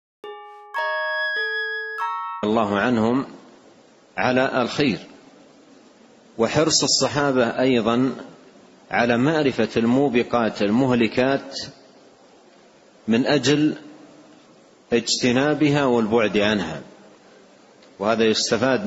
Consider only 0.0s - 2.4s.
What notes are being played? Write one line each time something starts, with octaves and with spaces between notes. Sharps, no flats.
G#4
D#5 A#5 C#6 G#6
A4
A#5 C#6 E6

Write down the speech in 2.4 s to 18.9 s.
الله عنهم على الخير وحرص الصحابة أيضا على معرفة الموبقات المهلكات من أجل اجتنابها والبعد عنها وهذا يستفاد